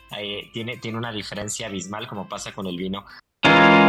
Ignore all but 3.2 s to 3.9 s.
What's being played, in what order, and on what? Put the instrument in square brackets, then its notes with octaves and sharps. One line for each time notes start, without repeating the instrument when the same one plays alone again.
[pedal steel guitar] E3 G#3 C#4 F4 A#4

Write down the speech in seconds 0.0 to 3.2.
eh, tiene, tiene una diferencia abismal, como pasa con el vino.